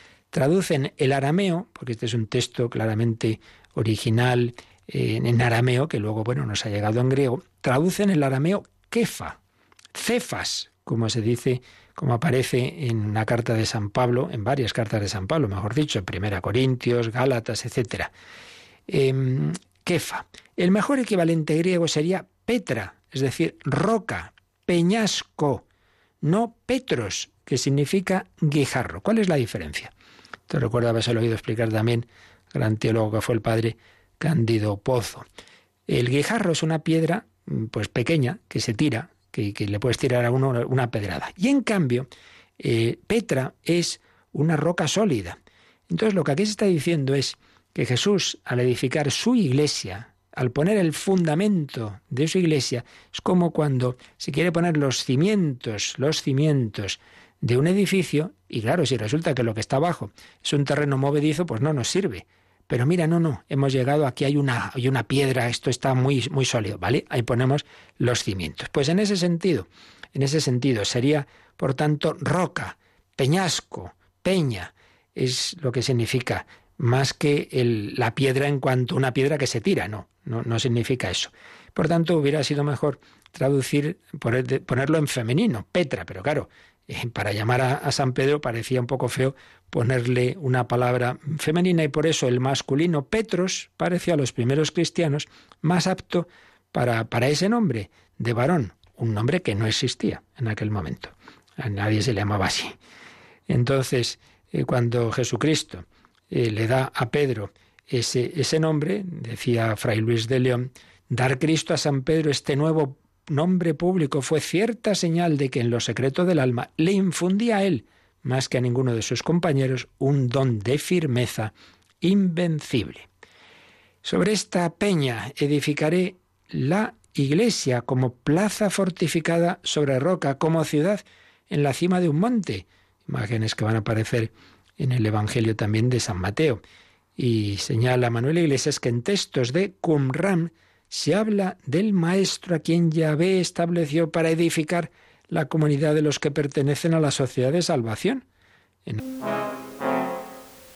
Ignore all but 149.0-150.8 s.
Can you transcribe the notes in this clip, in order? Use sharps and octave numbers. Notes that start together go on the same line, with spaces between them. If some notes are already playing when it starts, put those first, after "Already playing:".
Already playing: C4
C3 E3 G#3 C#4 E4
C#3 F#3 A3 C4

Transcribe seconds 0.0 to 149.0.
traducen el arameo, porque este es un texto claramente original eh, en arameo, que luego, bueno, nos ha llegado en griego, traducen el arameo kefa, cefas, como se dice, como aparece en una carta de San Pablo, en varias cartas de San Pablo, mejor dicho, en Primera Corintios, Gálatas, etc. Em, kefa. El mejor equivalente griego sería Petra, es decir, roca, peñasco, no Petros, que significa guijarro. ¿Cuál es la diferencia? Te recuerdo haberse oído explicar también, gran teólogo que fue el padre Cándido Pozo. El guijarro es una piedra mm, pues pequeña que se tira, que, le puedes tirar a uno una pedrada. Y en cambio, eh, Petra es una roca sólida. Entonces lo que aquí se está diciendo es que Jesús, al edificar su iglesia, al poner el fundamento de su iglesia, es como cuando se quiere poner los cimientos, los cimientos de un edificio, y claro, si resulta que lo que está abajo es un terreno movedizo, pues no nos sirve. pero mira, no, no, hemos llegado, aquí hay una, hay una piedra, esto está muy, muy sólido, ¿vale? Ahí ponemos los cimientos. Pues en ese sentido, en ese sentido sería, por tanto, roca, peñasco, peña, es lo que significa, más que la piedra en cuanto a una piedra que se tira, no, no, no significa eso. Por tanto, hubiera sido mejor traducir, ponerlo en femenino, Petra, pero claro, para llamar a, San Pedro parecía un poco feo ponerle una palabra femenina y por eso el masculino Petros pareció a los primeros cristianos más apto para, para ese nombre de varón, un nombre que no existía en aquel momento. A nadie se le llamaba así. Entonces, eh, cuando Jesucristo eh, le da a Pedro ese, ese nombre, decía Fray Luis de León, dar Cristo a San Pedro este nuevo nombre público fue cierta señal de que en lo secreto del alma le infundía a él, más que a ninguno de sus compañeros, un don de firmeza invencible. Sobre esta peña edificaré la iglesia como plaza fortificada sobre roca, como ciudad en la cima de un monte. Imágenes que van a aparecer en el Evangelio también de San Mateo. Y señala Manuel Iglesias que en textos de Qumran se habla del maestro a quien Yahvé estableció para edificar la comunidad de los que pertenecen a la sociedad de salvación. En